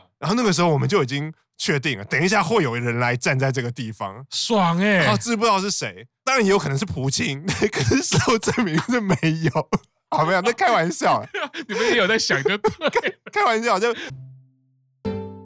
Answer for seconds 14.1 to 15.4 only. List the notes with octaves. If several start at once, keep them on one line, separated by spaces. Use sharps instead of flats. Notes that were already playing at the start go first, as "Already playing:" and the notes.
Already playing: C3
G2 G3 C4 A4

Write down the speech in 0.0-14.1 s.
然后那个时候我们就已经。确定了，等一下会有人来站在这个地方，爽哎！然后知不知道是谁？当然也有可能是蒲青， 可是事后证明是没有。好没有，那开玩笑，你们也有在想就对，开玩笑就